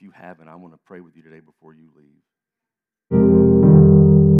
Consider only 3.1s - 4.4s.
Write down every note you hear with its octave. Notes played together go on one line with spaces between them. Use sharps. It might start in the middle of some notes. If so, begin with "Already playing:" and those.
Already playing: F2 C3 F3 G#3 C4 G4 A#4
F2 D#3 G3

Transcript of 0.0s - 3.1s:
you haven't, I want to pray with you today before you leave.